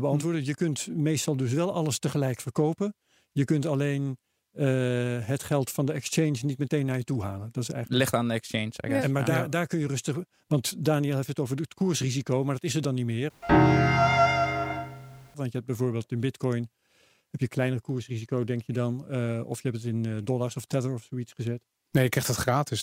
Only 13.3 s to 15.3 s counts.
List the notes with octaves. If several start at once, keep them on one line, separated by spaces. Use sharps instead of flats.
E2 G#2 C3 B3 F#4 F5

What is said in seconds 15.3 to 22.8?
Want je hebt bijvoorbeeld in Bitcoin heb je kleiner koersrisico, denk je dan. eh, of je hebt het in eh, dollars of tether of zoiets gezet. Nee, je krijgt het gratis.